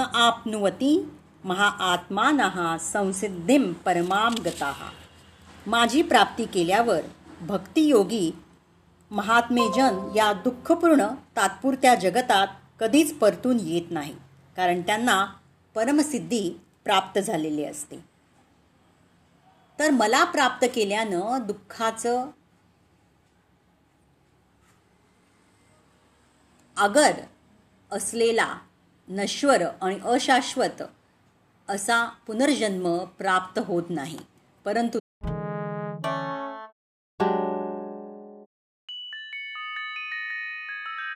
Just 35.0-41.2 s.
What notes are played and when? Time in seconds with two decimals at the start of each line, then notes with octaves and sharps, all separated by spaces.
35.23 D3 E3 G#3
36.04 A3 C#4 D5
37.20 F#3 G#3 D4 G4
38.89 F#7
39.13 A6
39.33 C#7
39.55 D#6
39.76 A6
39.96 D#7
40.12 A#6
40.30 A#6
40.69 G#6
40.86 E6
40.98 G6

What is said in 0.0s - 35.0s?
आपनुवती महाआत्मानः संसिद्धीम परमाम गताः. माझी प्राप्ती केल्यावर भक्तियोगी महात्मेजन या दुःखपूर्ण तात्पुरत्या जगतात कधीच परतून येत नाही. कारण त्यांना परमसिद्धी प्राप्त झालेली असते. तर मला प्राप्त केल्यानं दुःखाचं अगर असलेला नश्वर आणि अशाश्वत असा पुनर्जन्म प्राप्त होत नाही. परंतु